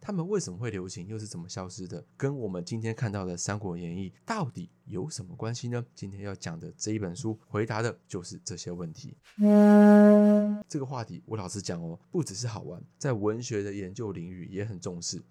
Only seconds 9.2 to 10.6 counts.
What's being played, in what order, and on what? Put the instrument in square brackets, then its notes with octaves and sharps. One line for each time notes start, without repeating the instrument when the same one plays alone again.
[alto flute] G#3